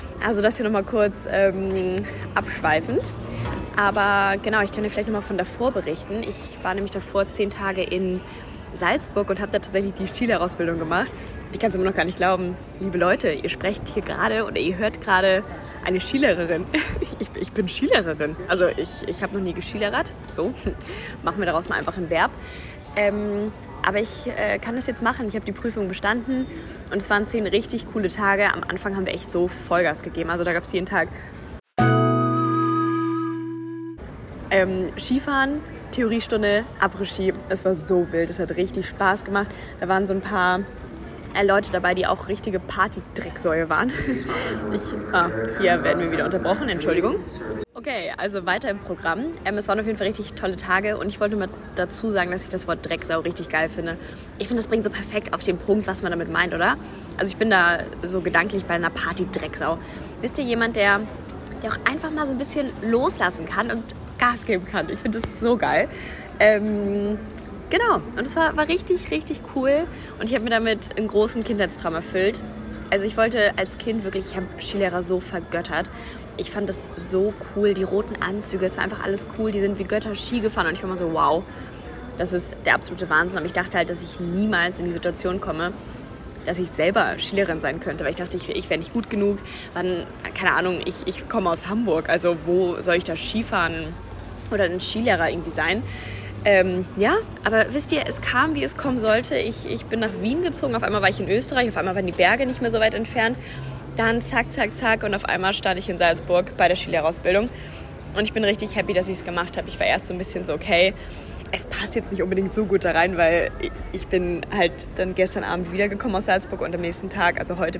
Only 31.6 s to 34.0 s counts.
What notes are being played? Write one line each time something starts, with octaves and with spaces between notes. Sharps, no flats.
B2 A3 E4 F#5 D#6